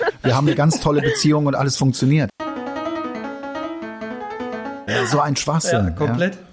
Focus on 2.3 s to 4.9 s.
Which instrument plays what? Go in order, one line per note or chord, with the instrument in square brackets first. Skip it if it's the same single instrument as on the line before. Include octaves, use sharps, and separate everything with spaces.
[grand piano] D#4
C#4
B3
C#4
D#4
E4
D#4
B3
A3
C#4
C#4
D#4
E4
A3
A3
B3
G#4
A4
B3
A3
C#4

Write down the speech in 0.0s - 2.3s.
wir haben eine ganz tolle Beziehung und alles funktioniert.